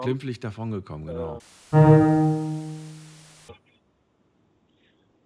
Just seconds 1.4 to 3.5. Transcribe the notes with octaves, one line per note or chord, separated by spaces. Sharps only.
D#3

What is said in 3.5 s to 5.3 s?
Äh,